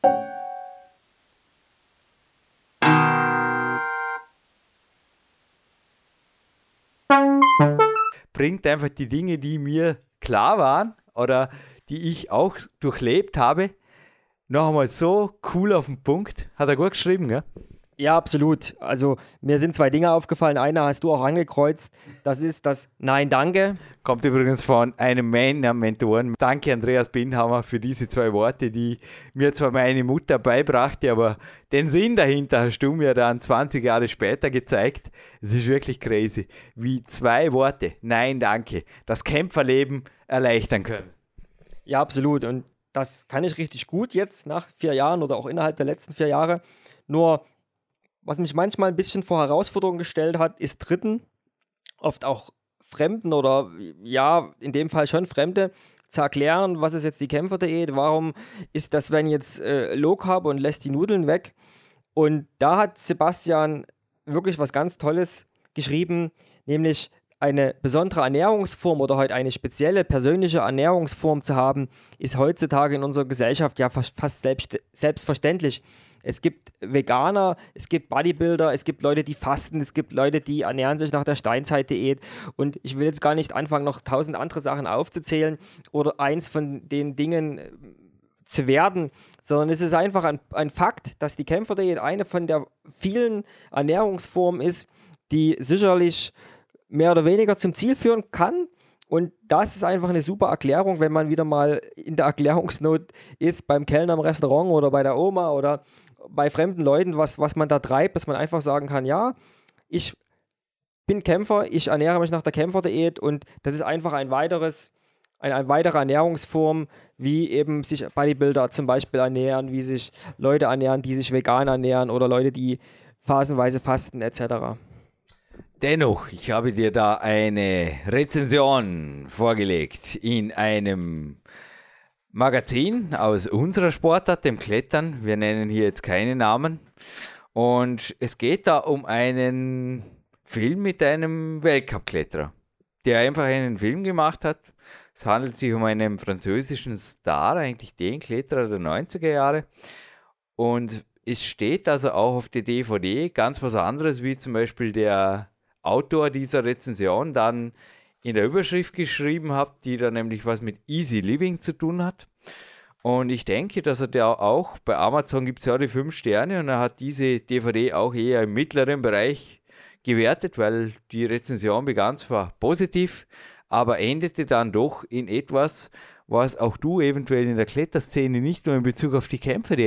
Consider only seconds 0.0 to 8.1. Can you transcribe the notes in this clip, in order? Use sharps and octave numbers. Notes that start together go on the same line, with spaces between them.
C#5 F#5 G5
B2 D#3 A#4 G5 C6
C#4
C6
D3
A4
E6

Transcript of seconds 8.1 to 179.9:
bringt einfach die Dinge, die mir klar waren oder die ich auch durchlebt habe, noch einmal so cool auf den Punkt. Hat er gut geschrieben, gell? Ja, absolut. Also mir sind zwei Dinge aufgefallen. Einer hast du auch angekreuzt. Das ist das Nein, danke. Kommt übrigens von einem meiner Mentoren. Danke, Andreas Binhammer, für diese zwei Worte, die mir zwar meine Mutter beibrachte, aber den Sinn dahinter hast du mir dann 20 Jahre später gezeigt. Es ist wirklich crazy, wie zwei Worte, Nein, danke, das Kämpferleben erleichtern können. Ja, absolut. Und das kann ich richtig gut jetzt nach vier Jahren oder auch innerhalb der letzten vier Jahre. Nur was mich manchmal ein bisschen vor Herausforderungen gestellt hat, ist Dritten, oft auch Fremden oder ja, in dem Fall schon Fremde, zu erklären, was ist jetzt die Kämpferdiät, warum ist das, wenn jetzt äh, Low Carb und lässt die Nudeln weg. Und da hat Sebastian wirklich was ganz Tolles geschrieben, nämlich eine besondere Ernährungsform oder heute eine spezielle persönliche Ernährungsform zu haben, ist heutzutage in unserer Gesellschaft ja fast selbst, selbstverständlich. Es gibt Veganer, es gibt Bodybuilder, es gibt Leute, die fasten, es gibt Leute, die ernähren sich nach der Steinzeitdiät. Und ich will jetzt gar nicht anfangen, noch tausend andere Sachen aufzuzählen oder eins von den Dingen äh, zu werden, sondern es ist einfach ein, ein Fakt, dass die Kämpferdiät eine von der vielen Ernährungsformen ist, die sicherlich mehr oder weniger zum Ziel führen kann. Und das ist einfach eine super Erklärung, wenn man wieder mal in der Erklärungsnot ist beim Kellner im Restaurant oder bei der Oma oder bei fremden Leuten, was, was man da treibt, dass man einfach sagen kann, ja, ich bin Kämpfer, ich ernähre mich nach der Kämpferdiät und das ist einfach ein weiteres, eine, eine weitere Ernährungsform, wie eben sich Bodybuilder zum Beispiel ernähren, wie sich Leute ernähren, die sich vegan ernähren oder Leute, die phasenweise fasten etc. Dennoch, ich habe dir da eine Rezension vorgelegt in einem Magazin aus unserer Sportart, dem Klettern. Wir nennen hier jetzt keine Namen. Und es geht da um einen Film mit einem Weltcup-Kletterer, der einfach einen Film gemacht hat. Es handelt sich um einen französischen Star, eigentlich den Kletterer der 90er Jahre. Und es steht also auch auf der DVD ganz was anderes, wie zum Beispiel der Autor dieser Rezension dann in der Überschrift geschrieben hat, die dann nämlich was mit Easy Living zu tun hat. Und ich denke, dass er da auch, bei Amazon gibt es ja die 5 Sterne und er hat diese DVD auch eher im mittleren Bereich gewertet, weil die Rezension begann zwar positiv, aber endete dann doch in etwas, was auch du eventuell in der Kletterszene nicht nur in Bezug auf die Kämpfe, die